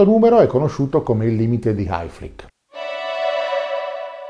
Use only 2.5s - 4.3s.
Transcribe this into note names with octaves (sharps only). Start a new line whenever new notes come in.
C#5 D5 E5 F#5 B5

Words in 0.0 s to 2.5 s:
numero è conosciuto come il limite di Hayflick,